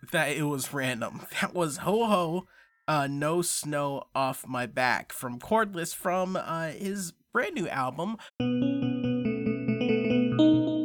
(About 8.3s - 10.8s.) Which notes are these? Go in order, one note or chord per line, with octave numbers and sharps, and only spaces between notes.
B2 B3
B2 C#4
B2 B3
B2 B3
B2 A3
B2 A3
B2 A3
B3
B2 A3
A3
B2 B3
B2
D#4
B2
D#4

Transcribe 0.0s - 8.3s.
that it was random. That was Ho Ho, uh, No Snow Off My Back from Cordless from uh, his brand new album,